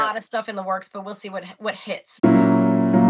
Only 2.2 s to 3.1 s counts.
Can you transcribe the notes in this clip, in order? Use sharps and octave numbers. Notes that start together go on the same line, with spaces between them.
A#2 F#3 A#3 C#4 E4
A#2 F#3 A#3